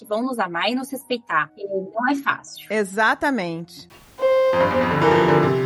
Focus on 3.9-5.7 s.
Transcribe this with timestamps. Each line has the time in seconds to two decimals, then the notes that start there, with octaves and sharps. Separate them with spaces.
4.19 C5
4.53 F2
4.61 G2
4.71 E2
4.81 F2
4.91 D3
5.02 E3 A#4
5.11 F3
5.15 E3
5.28 D3
5.43 C3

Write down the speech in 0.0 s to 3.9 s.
vão nos amar e nos respeitar. E não é fácil. Exatamente.